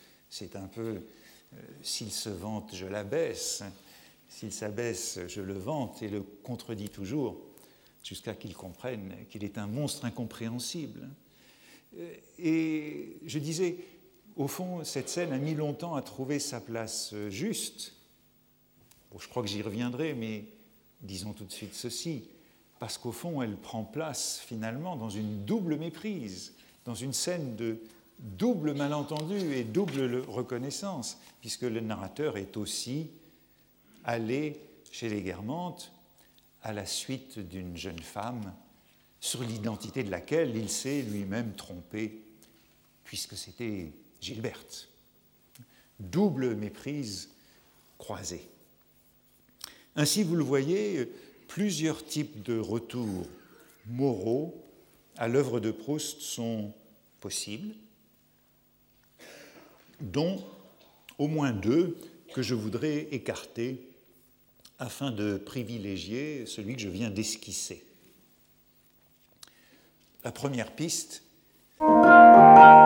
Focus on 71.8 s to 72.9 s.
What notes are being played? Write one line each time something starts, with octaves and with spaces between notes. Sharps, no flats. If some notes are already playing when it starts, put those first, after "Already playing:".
Already playing: D#4 C5
A#3
F4
D#3 G4
A#4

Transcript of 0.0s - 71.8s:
c'est un peu euh, s'il se vante, je l'abaisse, s'il s'abaisse, je le vante et le contredit toujours, jusqu'à qu'il comprenne qu'il est un monstre incompréhensible. Euh, et je disais, au fond, cette scène a mis longtemps à trouver sa place juste. Je crois que j'y reviendrai, mais disons tout de suite ceci, parce qu'au fond, elle prend place finalement dans une double méprise, dans une scène de double malentendu et double reconnaissance, puisque le narrateur est aussi allé chez les Guermantes à la suite d'une jeune femme sur l'identité de laquelle il s'est lui-même trompé, puisque c'était Gilberte. Double méprise croisée. Ainsi, vous le voyez, plusieurs types de retours moraux à l'œuvre de Proust sont possibles, dont au moins deux que je voudrais écarter afin de privilégier celui que je viens d'esquisser. La première piste,